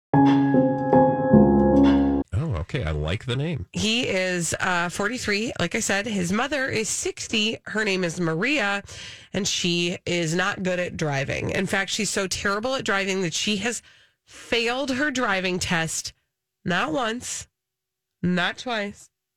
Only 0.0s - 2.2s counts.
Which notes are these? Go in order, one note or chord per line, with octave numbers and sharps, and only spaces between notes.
C#3 G#5
C4
C4 G#5
C#2
C#4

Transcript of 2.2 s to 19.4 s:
Oh, okay. I like the name. He is uh, 43. Like I said, his mother is 60. Her name is Maria, and she is not good at driving. In fact, she's so terrible at driving that she has failed her driving test not once, not twice,